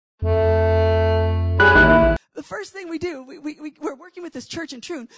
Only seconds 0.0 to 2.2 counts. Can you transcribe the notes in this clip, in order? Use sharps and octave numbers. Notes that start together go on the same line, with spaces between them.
F2 A3
G3 C#4 G4 G#4 B5 F#6
A1 D#3 A#3 E4